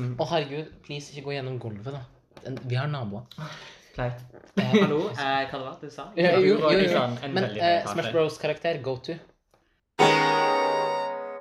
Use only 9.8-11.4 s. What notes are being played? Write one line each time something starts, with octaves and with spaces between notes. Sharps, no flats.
D#3 G#3 B3 C#4 G4 G#4 A#5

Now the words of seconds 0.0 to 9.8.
Å, herregud, please, ikke gå gjennom gulvet, da. Vi har naboer. Flaut. Eh, Hallo? Eh, hva det var det du sa? Ja, jo, jo, jo. jo. Men eh, Smash. Bros-karakter, go to.